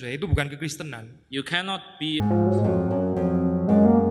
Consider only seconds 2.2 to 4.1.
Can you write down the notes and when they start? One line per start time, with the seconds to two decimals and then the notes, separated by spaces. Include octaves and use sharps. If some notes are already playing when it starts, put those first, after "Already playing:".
Already playing: G#2
2.31 F3
2.47 F#3
2.58 G#3
2.64 F2 F#3
2.91 F#2
3.16 F2
3.68 F#2 G#3
3.85 A#3